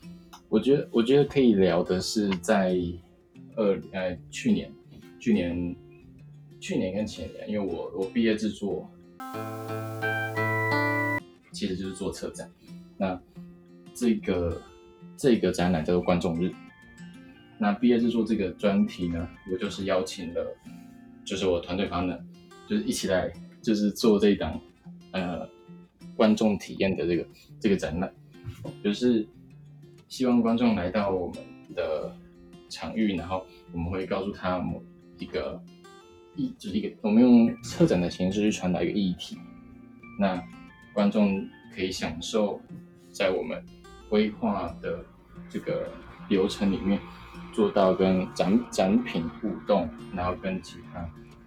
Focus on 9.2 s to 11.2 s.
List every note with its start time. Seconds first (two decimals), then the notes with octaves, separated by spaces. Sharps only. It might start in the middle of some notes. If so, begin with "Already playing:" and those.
Already playing: C4
9.34 A2
9.68 A2
10.02 A2 G5
10.36 A2 B5
10.71 D4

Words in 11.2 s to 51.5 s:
其实就是做策展，那这个这个展览叫做观众日。那毕业制作这个专题呢，我就是邀请了，就是我团队方呢，就是一起来，就是做这一档呃观众体验的这个这个展览，就是希望观众来到我们的场域，然后我们会告诉他某一个议，就是一个我们用策展的形式去传达一个议题，那观众可以享受在我们规划的这个流程里面。做到跟展展品互动，然后跟其他